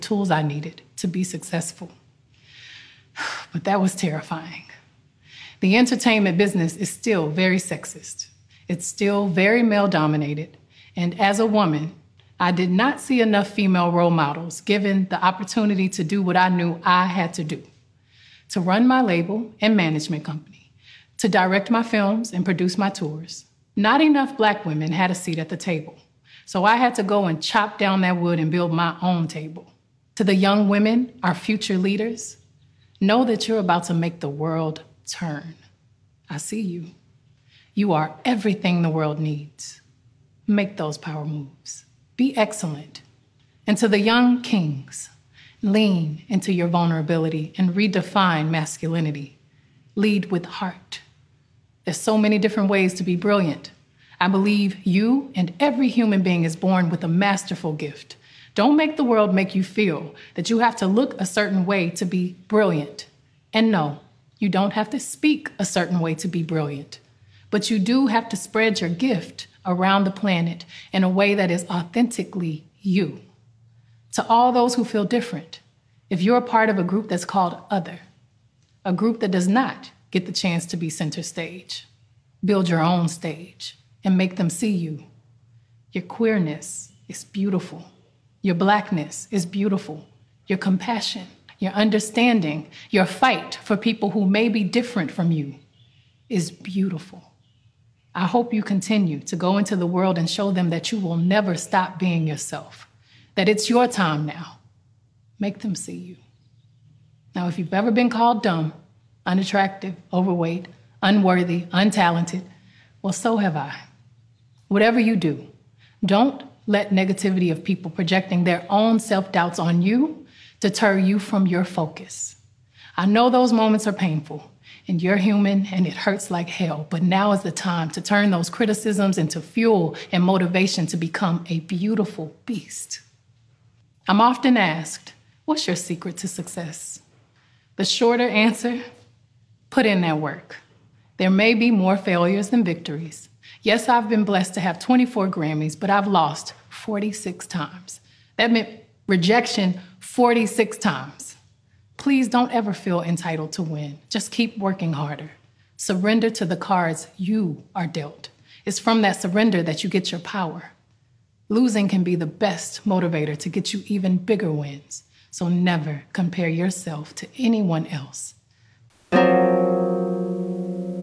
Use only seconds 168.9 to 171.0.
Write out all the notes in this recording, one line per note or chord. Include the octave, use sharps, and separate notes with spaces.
F3 F#3 C4 A#4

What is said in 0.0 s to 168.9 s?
tools I needed to be successful. But that was terrifying. The entertainment business is still very sexist. It's still very male dominated. And as a woman, I did not see enough female role models given the opportunity to do what I knew I had to do to run my label and management company, to direct my films and produce my tours. Not enough black women had a seat at the table. So I had to go and chop down that wood and build my own table. To the young women, our future leaders, know that you're about to make the world turn. I see you. You are everything the world needs. Make those power moves. Be excellent. And to the young kings, lean into your vulnerability and redefine masculinity. Lead with heart. There's so many different ways to be brilliant. I believe you and every human being is born with a masterful gift. Don't make the world make you feel that you have to look a certain way to be brilliant. And no, you don't have to speak a certain way to be brilliant. But you do have to spread your gift around the planet in a way that is authentically you. To all those who feel different, if you're a part of a group that's called other, a group that does not get the chance to be center stage, build your own stage and make them see you. Your queerness is beautiful. Your blackness is beautiful. Your compassion, your understanding, your fight for people who may be different from you is beautiful. I hope you continue to go into the world and show them that you will never stop being yourself, that it's your time now. Make them see you. Now, if you've ever been called dumb, unattractive, overweight, unworthy, untalented, well, so have I. Whatever you do, don't let negativity of people projecting their own self doubts on you deter you from your focus. I know those moments are painful, and you're human and it hurts like hell. But now is the time to turn those criticisms into fuel and motivation to become a beautiful beast. I'm often asked, What's your secret to success? The shorter answer put in that work. There may be more failures than victories. Yes, I've been blessed to have 24 Grammys, but I've lost 46 times. That meant rejection 46 times. Please don't ever feel entitled to win. Just keep working harder. Surrender to the cards you are dealt. It's from that surrender that you get your power. Losing can be the best motivator to get you even bigger wins. So never compare yourself to anyone else.